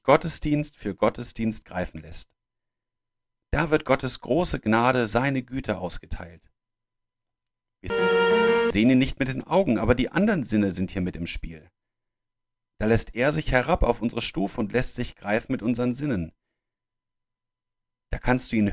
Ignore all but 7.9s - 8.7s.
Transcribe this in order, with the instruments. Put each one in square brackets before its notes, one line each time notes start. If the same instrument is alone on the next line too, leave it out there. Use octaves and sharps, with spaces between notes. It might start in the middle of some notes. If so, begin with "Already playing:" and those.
Already playing: [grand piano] G3 [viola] A#4
[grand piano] F#3
A3
A#3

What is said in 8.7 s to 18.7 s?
sehen ihn nicht mit den Augen, aber die anderen Sinne sind hier mit im Spiel. Da lässt er sich herab auf unsere Stufe und lässt sich greifen mit unseren Sinnen. Da kannst du ihn